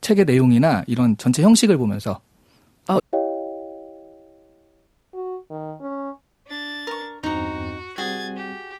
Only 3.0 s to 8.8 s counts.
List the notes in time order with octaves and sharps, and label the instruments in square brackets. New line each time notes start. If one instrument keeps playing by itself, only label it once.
[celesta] E4 G4 C#5 D#5 F5 G5
[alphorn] F#4
D#3
C#4
[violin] D4 A6
[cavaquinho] A#4 C#6
[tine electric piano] E2 G2 C4 [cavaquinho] D#4 A#5 [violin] F#4
[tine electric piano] G3 C4 [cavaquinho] F#4 G#4 [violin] G#6 A6
[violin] G4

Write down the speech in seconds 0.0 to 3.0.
책의 내용이나 이런 전체 형식을 보면서 어,